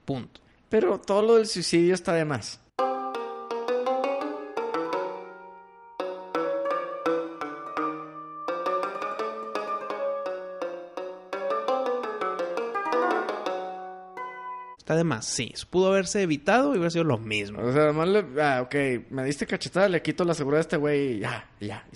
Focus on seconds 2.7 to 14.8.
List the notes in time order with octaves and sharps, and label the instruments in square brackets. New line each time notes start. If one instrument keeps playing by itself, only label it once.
[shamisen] C4 [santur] G4
[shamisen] A#3
A#3
B3
C4
C#4
[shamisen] D4 [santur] G#4
[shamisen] A#3 [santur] A4
[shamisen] E3
[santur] B4
[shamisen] F#3 [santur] A#4
[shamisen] F#3
[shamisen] E3 [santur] C#5
[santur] C#5
[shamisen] F3 [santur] D5
[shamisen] E3
D3
[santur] D#5
[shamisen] D#3 [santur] D5
[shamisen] F3
[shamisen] F#3 [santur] D5
[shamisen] G3 [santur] D#5
[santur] D5
[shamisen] G#3 [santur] D#5
[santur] D#5
[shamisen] A3 [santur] D5
[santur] D#5
[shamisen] G#3 [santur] D#5
[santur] D5
C5
[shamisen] G#3 [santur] C#5
[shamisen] F#3
F3
F#3
[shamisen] G3 [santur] C#5
[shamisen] A3 [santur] D5
[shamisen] C4
B3
[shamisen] A3 [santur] G#4
[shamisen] F#3
F3
A#3
[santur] G4
D#4
[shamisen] B3 [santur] E4
[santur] F4
[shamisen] A3 [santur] F#4
[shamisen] G#3
F#3
[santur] B4